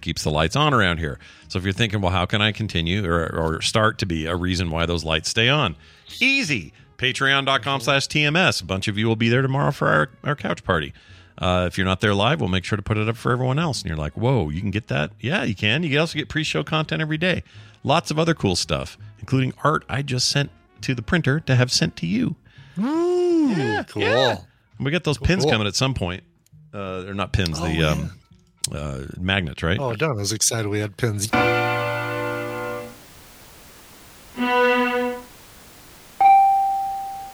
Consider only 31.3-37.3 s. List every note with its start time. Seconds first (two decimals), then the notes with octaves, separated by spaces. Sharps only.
31.33 A#2 B3 D4 F#5 F6 D7
34.39 B3
36.21 G5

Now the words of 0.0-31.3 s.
keeps the lights on around here. So if you're thinking, well, how can I continue or, or start to be a reason why those lights stay on? Easy. Patreon.com slash TMS. A bunch of you will be there tomorrow for our, our couch party. Uh, if you're not there live, we'll make sure to put it up for everyone else. And you're like, whoa, you can get that? Yeah, you can. You can also get pre show content every day. Lots of other cool stuff, including art I just sent to the printer to have sent to you. Ooh, Yeah, cool. yeah. We got those pins Cool. coming at some point. Uh, they're not pins, Oh, the um, uh, magnets, right? Oh, Don, I was excited we had pins.